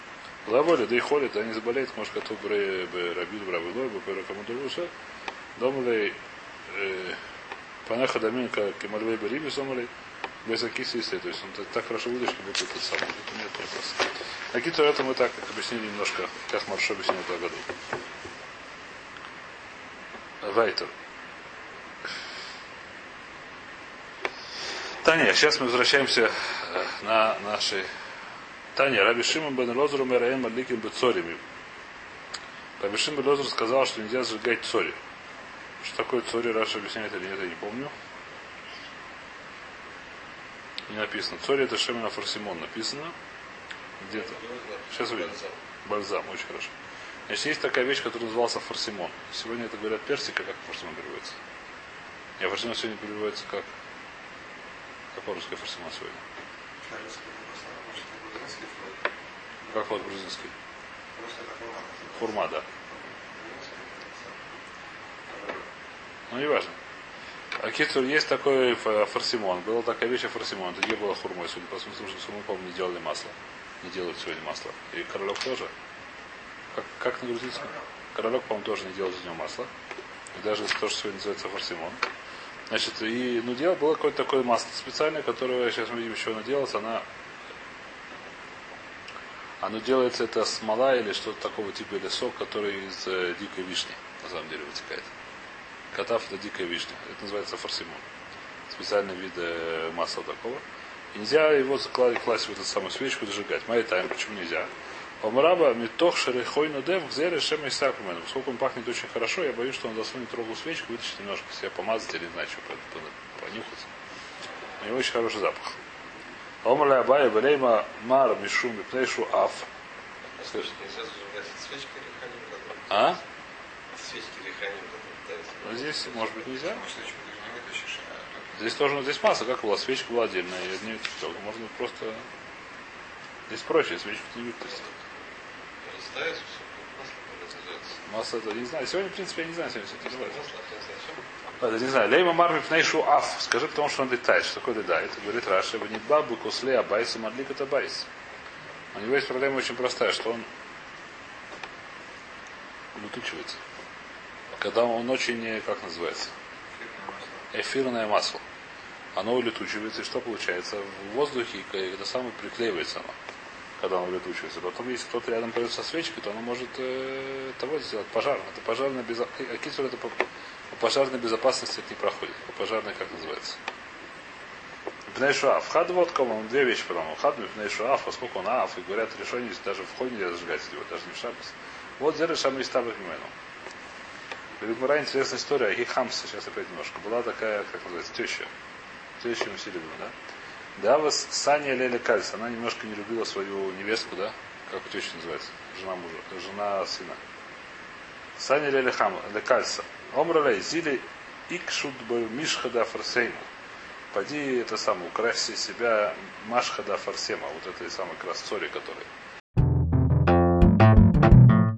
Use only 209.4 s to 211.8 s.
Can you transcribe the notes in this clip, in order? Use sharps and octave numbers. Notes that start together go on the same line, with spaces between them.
E2 B2 D3
A2 C3
B2 D3
F2
G2 F3 A3
A2
G2 F3 A3
G2 D3 F3
A2
B2 E3 G3
A2 F3 A3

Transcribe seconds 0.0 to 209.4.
Лаволи, да и ходит, да не заболеет, может, готов бы рабил, бравилой, бы кому дуруса. Панаха Даминка Кемальвей Бариби Сомали без акисы То есть он так, так хорошо выдает, что будет этот самый. Это нет вопроса. Акиту это мы так объяснили немножко, как Маршо объяснил в году. Вайтер. Таня, сейчас мы возвращаемся на наши... Таня, Раби Шимон бен Лозер умераем Маликим Бецорими. Раби Шимон бен Лозер сказал, что нельзя сжигать цори. Что такое цори Раша объясняет или нет, я не помню. Не написано. Цори это Шемина Фарсимон написано. Где-то. Сейчас увидим. Бальзам, очень хорошо. Значит, есть такая вещь, которая назывался фарсимон. Сегодня это говорят персика, как фарсимон переводится. Я фарсимон сегодня переводится как... Как по-русски фарсимон сегодня? Как вот грузинский? Хурма, да. Ну, не важно. А Кицур есть такой фарсимон. Была такая вещь фарсимон. Это где было хурмой, судя по смыслу, что мы, по не делали масло. Не делают сегодня масло. И королев тоже. как, как на грузинском. Королек, по-моему, тоже не делал из него масла. И даже то, что сегодня называется фарсимон. Значит, и ну дело было какое-то такое масло специальное, которое сейчас мы видим, еще оно делалось, она оно делается это смола или что-то такого типа или сок, который из э, дикой вишни, на самом деле, вытекает. Катав это дикая вишня. Это называется фарсимон. Специальный вид масла такого. И нельзя его класть, класть в эту самую свечку и зажигать. Май тайм, почему нельзя? Помраба метох шерехой надев гзере шема исакумен. Поскольку он пахнет очень хорошо, я боюсь, что он засунет рогу свечку, вытащит немножко себя помазать или не знаю, что понюхать. У него очень хороший запах. Омрля Абая Балейма Мар Мишум Пнейшу Аф. Храним А? Свечки или храним Ну, здесь, может быть, нельзя. Здесь тоже, здесь масса, как была, свечка была отдельная, и одни все. Можно просто... Здесь проще, свечку не выпустить. Называется. Масса это, не знаю. Сегодня, в принципе, я не знаю, сегодня все это делается. Масло, я не знаю. Это не. Лейма марми пнейшу аф. Скажи, потому что он летает. Что такое летает? Говорит Раша, вы не бабу кусле абайсу мадлик это байс. У него есть проблема очень простая, что он улетучивается. Когда он очень, как называется, эфирное масло. Оно улетучивается, и что получается? В воздухе это самое приклеивается оно, когда оно улетучивается. Потом, если кто-то рядом пойдет со свечкой, то оно может э, того сделать пожар. Это пожарная безопасность. Акисур это по, по пожарной безопасности это не проходит. По пожарной, как называется? Пнейшуаф. Хад вот кому две вещи потом. Хад пнейшуаф, поскольку он аф, и говорят, решение даже в ходе нельзя зажигать его, даже не в шабас. Вот зеры шам из табах мимену. Говорит, интересная история. Ахихамса, сейчас опять немножко. Была такая, как называется, теща. Теща Мусилибна, да? Да, вас Саня Леля Кальс. Она немножко не любила свою невестку, да? Как у тещи называется? Жена мужа. Жена сына. Саня Леля Хам, Лекальса. Омралей, зили икшут мишхада фарсейма. Поди это самое, укрась себя машхада фарсема, вот этой самой красцоре, которой